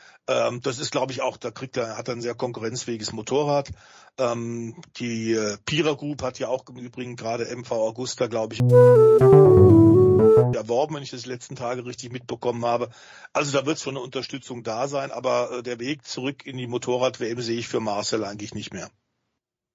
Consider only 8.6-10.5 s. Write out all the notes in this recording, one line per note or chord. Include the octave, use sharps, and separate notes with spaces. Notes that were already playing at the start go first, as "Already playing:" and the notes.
Already playing: B2
B4
A4
C3 G4
D3
A2 F#4
G2
E4
F#4
A2 A4
B2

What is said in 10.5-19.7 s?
erworben, wenn ich das letzten Tage richtig mitbekommen habe. Also da wird schon eine Unterstützung da sein, aber äh, der Weg zurück in die Motorrad-WM sehe ich für Marcel eigentlich nicht mehr.